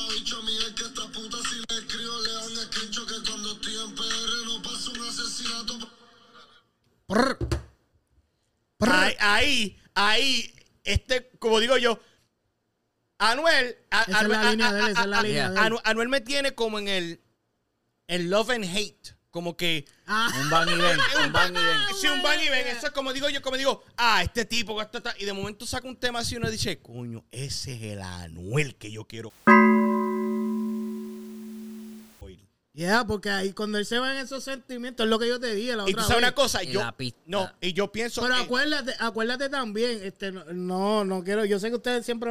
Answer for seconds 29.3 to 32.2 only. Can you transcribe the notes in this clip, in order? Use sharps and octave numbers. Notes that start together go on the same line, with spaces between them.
A3 F#4 B5 C6 B6 C7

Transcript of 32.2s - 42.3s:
oír. Ya, porque ahí cuando él se va en esos sentimientos, es lo que yo te dije la Y otra tú sabes vez. una cosa, Y yo. la pista. No, y yo pienso. Pero que- acuérdate, acuérdate también, este, no- no, no quiero, yo sé que ustedes siempre